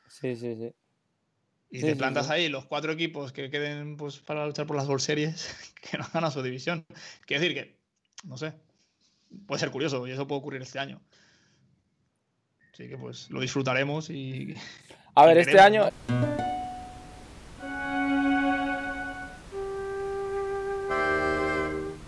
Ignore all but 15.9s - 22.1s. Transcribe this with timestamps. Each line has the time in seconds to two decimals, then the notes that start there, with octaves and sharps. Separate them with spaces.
16.09 B2
16.22 D4
16.39 F#5
17.60 C#4 F#5
19.51 G4
20.90 D#2 C5 D5 E5 G5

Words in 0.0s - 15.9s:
Sí, sí, sí, sí. Y Sí, te plantas sí. ahí los cuatro equipos que queden pues, para luchar por las World Series que no ganado su división. Quiero decir que, no sé, puede ser curioso y eso puede ocurrir este año. Así que pues lo disfrutaremos y. A ver, este año, ¿no?